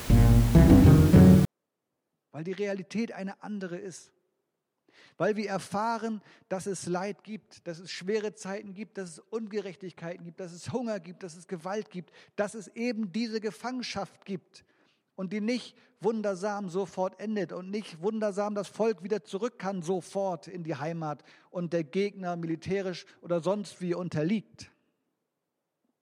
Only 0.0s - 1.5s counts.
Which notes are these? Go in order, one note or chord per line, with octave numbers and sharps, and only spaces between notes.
G1 A#2
C2 E3
F#1 G2 C4 D4
F2 C3 D#3
F2 G#2 D3 F#3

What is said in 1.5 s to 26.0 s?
weil die Realität eine andere ist, weil wir erfahren, dass es Leid gibt, dass es schwere Zeiten gibt, dass es Ungerechtigkeiten gibt, dass es Hunger gibt, dass es Gewalt gibt, dass es eben diese Gefangenschaft gibt und die nicht wundersam sofort endet und nicht wundersam das Volk wieder zurück kann sofort in die Heimat und der Gegner militärisch oder sonst wie unterliegt.